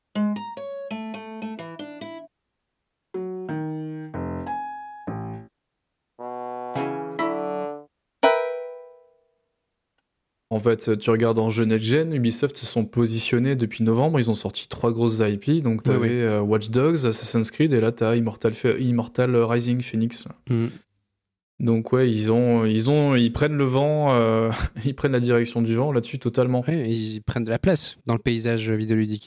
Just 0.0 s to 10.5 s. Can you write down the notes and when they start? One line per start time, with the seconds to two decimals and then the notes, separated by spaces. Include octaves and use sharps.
0.15 G#3
0.36 A#5
0.57 C#5
0.91 A3
1.14 A3
1.42 A3
1.59 E3
1.79 D4
2.01 E4
3.14 F#3
3.49 D#3
4.14 F1
4.47 G#5
5.07 A1
6.20 B2
6.75 C#3 E3 C#4
7.19 D3 F#3 E4 B5
8.23 A#4 B4 E5 G5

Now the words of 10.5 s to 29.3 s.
En fait, tu regardes en jeu next-gen, Ubisoft se sont positionnés depuis novembre. Ils ont sorti trois grosses IP. Donc, t'avais Oui, oui. euh, Watch Dogs, Assassin's Creed, et là, t'as Immortal, Immortal Rising Phoenix. Mm. Donc, ouais, ils ont, ils ont, ils prennent le vent, euh, ils prennent la direction du vent là-dessus totalement. Ouais, ils prennent de la place dans le paysage vidéoludique.